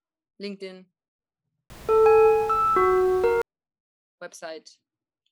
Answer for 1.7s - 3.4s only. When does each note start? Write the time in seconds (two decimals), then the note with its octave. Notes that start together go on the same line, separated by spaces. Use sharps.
1.89 A4
2.06 G#5
2.50 E6
2.76 F#4
3.24 A#4